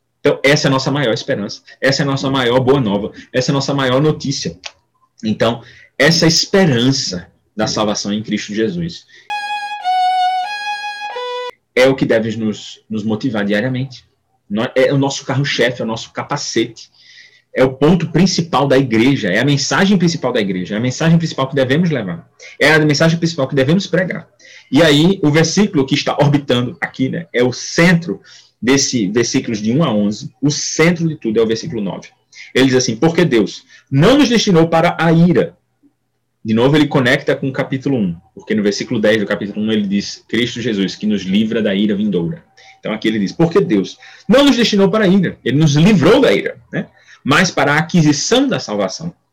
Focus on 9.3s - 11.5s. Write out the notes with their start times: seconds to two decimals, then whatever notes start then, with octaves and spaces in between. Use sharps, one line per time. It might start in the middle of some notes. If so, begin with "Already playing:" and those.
Already playing: G#5
9.82 F#5
10.47 G#5
11.12 B4